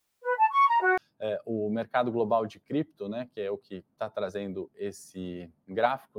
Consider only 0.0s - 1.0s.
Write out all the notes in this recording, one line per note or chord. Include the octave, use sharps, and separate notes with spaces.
B4
A5
C#6
A#5
F#4